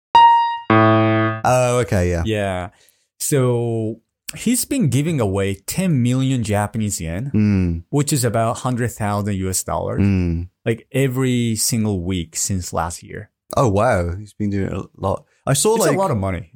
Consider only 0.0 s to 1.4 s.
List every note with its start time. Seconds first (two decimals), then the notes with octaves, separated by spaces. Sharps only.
0.15 A#5
0.70 A2